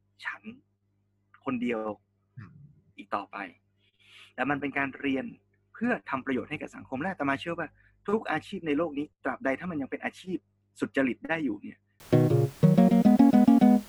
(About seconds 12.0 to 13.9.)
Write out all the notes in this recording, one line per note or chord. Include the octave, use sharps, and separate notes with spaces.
B2 D#3
A#2 C#3
D#3 F#3
F#3 A#3
F#3 A#3
G#3 B3
A#3 C#4
G#3 B3
A#3 C#4
G#3 B3